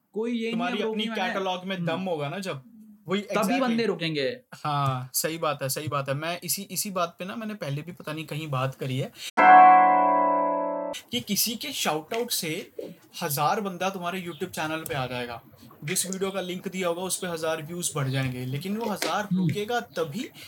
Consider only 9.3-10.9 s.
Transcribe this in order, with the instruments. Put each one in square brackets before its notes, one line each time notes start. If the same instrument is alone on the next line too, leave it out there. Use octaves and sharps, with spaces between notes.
[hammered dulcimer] F#3 D4 E4 C5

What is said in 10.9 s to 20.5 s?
कि किसी के शाउट आउट से हज़ार बंदा तुम्हारे यूट्यूब चैनल पे आ जाएगा। जिस वीडियो का लिंक दिया होगा उस पर हज़ार व्यूज़ बढ़ जाएँगे। लेकिन वो हज़ार हम्म। रुकेगा तभी